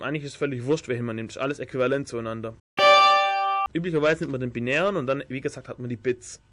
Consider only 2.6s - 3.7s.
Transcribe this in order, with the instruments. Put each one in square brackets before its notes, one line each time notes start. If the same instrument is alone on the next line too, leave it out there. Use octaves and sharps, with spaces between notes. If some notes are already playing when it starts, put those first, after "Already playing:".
[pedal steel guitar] G4 [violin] D5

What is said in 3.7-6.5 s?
Üblicherweise nimmt man den binären und dann, wie gesagt, hat man die Bits.